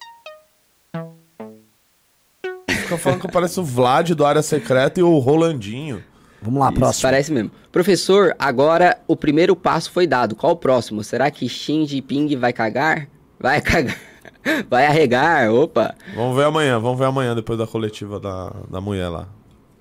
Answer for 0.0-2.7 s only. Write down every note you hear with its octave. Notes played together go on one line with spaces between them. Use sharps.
A#5
D#5
E3
A2
F#4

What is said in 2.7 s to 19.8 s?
Fica falando que eu pareço o Vlad do Área Secreta e o Rolandinho. Vamos lá, Isso, próximo. Parece mesmo. Professor, agora o primeiro passo foi dado. Qual o próximo? Será que Xi Jinping vai cagar? Vai cagar. Vai arregar. Opa. Vamos ver amanhã, vamos ver amanhã depois da coletiva da, da mulher lá.